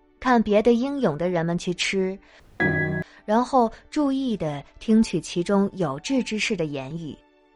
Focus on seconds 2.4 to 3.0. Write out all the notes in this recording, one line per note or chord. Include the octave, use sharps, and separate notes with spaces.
F#2 D#3 F#3 G#6 B6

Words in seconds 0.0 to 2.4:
看别的英勇的人们去吃，